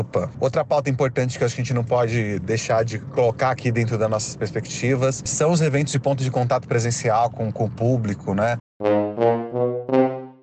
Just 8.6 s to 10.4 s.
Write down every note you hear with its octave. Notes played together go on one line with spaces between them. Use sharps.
G#2
A#2
B2
C3